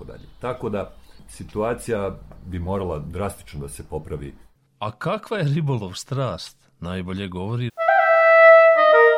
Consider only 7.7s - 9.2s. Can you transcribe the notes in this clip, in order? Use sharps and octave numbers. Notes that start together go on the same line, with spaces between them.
E5
G5
E5
D#5
A#4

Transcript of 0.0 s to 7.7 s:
dalje. Tako da, situacija bi morala drastično da se popravi. A kakva je ribolov strast? Najbolje govori